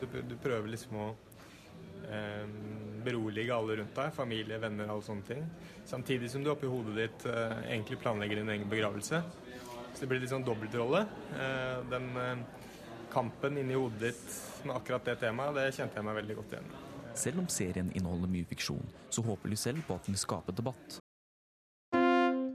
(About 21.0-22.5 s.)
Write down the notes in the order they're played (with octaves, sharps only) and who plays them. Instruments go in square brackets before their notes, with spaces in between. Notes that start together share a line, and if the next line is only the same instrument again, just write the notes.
[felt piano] C4 [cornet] F4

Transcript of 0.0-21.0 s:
Du, du prøver liksom å eh, berolige alle rundt deg, familie, venner, alle sånne ting. Samtidig som du oppi hodet ditt eh, egentlig planlegger din egen begravelse. Så det blir litt sånn dobbeltrolle. Eh, den eh, kampen inni hodet ditt med akkurat det temaet, det kjente jeg meg veldig godt igjen i. Selv om serien inneholder mye fiksjon, så håper Lysell på at den vil skape debatt.